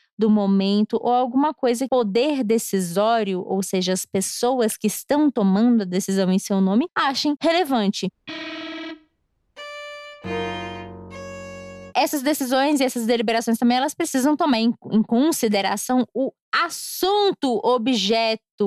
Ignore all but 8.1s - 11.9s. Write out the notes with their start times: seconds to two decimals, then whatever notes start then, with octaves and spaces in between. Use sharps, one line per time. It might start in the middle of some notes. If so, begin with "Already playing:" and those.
8.29 D#4 E4
9.57 D5
10.24 F#1 D#4 F4
11.11 C#5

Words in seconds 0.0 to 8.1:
do momento ou alguma coisa poder decisório, ou seja, as pessoas que estão tomando a decisão em seu nome, achem relevante.